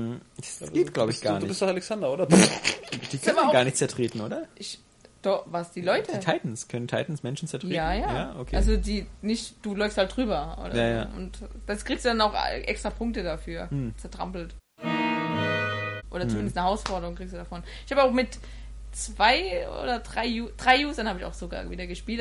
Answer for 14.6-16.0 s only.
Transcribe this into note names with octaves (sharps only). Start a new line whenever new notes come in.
E3 A#3 D#4
G#2 B4 D#5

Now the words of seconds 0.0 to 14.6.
Das Also, geht, glaube du ich, gar Du nicht. bist doch Alexander, oder? Die können auch- gar nicht zertreten, oder? Ich, doch, was, die Leute? Die Titans. Können Titans Menschen zertreten? Ja, ja. Ja, okay. Also die nicht, du läufst halt drüber. Oder Ja, ja. Und das kriegst du dann auch extra Punkte dafür. Hm. Zertrampelt.